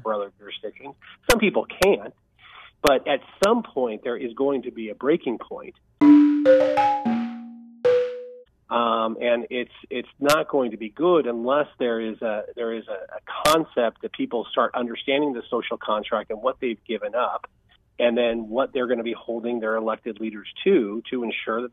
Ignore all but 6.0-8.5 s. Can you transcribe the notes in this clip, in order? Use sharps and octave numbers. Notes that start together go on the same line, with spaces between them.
D4
C5
D5
G#5
A#3
B4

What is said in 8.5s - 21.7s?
um, and it's it's not going to be good unless there is a there is a, a concept that people start understanding the social contract and what they've given up, and then what they're going to be holding their elected leaders to to ensure that